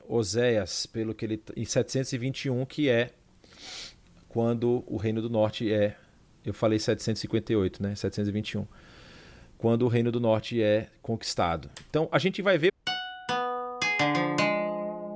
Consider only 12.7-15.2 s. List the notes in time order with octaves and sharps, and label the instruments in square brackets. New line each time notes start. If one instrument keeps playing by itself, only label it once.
[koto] F#5
B3
G#4
D3
F3
G#3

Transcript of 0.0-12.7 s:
Oséias, pelo que ele em 721, que é quando o reino do norte é, eu falei 758, né? 721. Quando o reino do norte é conquistado. Então, a gente vai ver